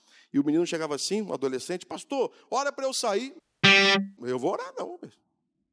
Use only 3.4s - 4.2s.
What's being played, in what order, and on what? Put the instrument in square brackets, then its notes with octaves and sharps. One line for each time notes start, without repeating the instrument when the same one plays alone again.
[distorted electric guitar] G3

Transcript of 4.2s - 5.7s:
Eu vou orar, não.